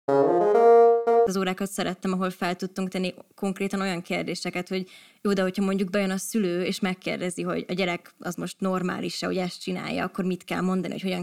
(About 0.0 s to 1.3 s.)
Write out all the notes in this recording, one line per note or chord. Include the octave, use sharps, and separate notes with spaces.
C#3
D#3
F3
G#3
A#3
A#3